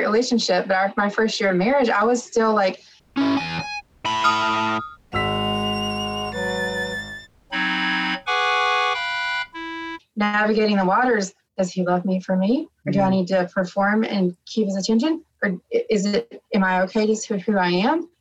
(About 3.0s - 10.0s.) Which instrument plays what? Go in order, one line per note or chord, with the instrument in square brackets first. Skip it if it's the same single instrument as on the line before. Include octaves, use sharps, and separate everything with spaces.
[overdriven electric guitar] C#4 E4
E2 G#5
G#5
A2 B5
[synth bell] D#6 F6
[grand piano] G#1 E6 B6 [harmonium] G#3 F#5 [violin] F7
[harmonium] F#3 B4 [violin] A6
[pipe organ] F#3 C4 D#4 B5 G#6
G#4 B4 F#5 G#5 C#6 D6
F5 G5 B5 F#6
E4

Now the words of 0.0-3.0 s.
relationship, but our, my first year of marriage, I was still like